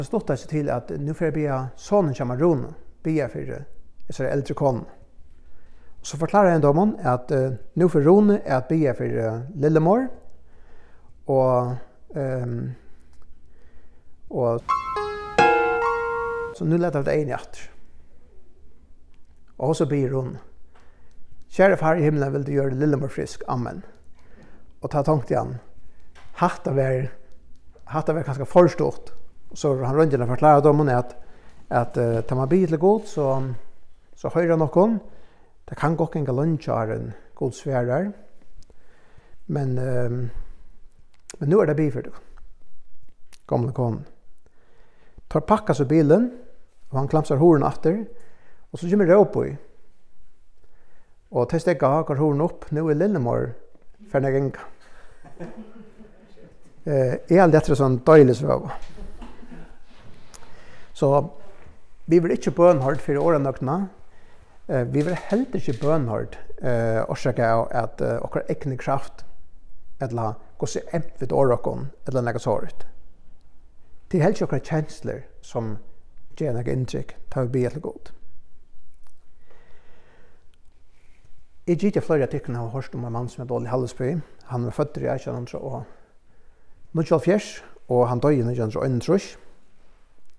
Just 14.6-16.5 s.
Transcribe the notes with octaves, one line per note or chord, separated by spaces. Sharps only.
C6 C#6 E6
G#4
E4 F4 A#4 F#5 G#5
A#5 C6 C#6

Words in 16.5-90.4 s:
så nå leter vi det ene etter. Og så be hun, kjære far i himmelen vil du gjøre Lillemor frisk, amen. Og ta tanke igjen, hatt av er, hatt av er kanskje forstått, så han rundt og forklarer dommen at, at uh, tar man bygge til god, så, så høyrer noen, det kan gå ikke en galantjaren, god svärar. Men eh, men nu är det biför då. Gamla kon. Tar packa så bilen och han klamsar horen efter och så kommer det upp i. Och til det har horen upp nu är Lillemor för en gang. Eh, er allt etter sånn døylig svøv. Så vi vill ikke bönhård för åren nökna, Eh, vi var helt ikke bønhørt eh, årsaker av at eh, okker ekne kraft eller gå seg emt vid årakon eller nekka såret. Det er helt ikke okkar kjensler som gjør nekka inntrykk tar vi bia helt godt. Jeg gitt jeg flere artiklene har hørt om en mann som er dårlig Hallesby. Han var født i 1974 og han døg i 1931.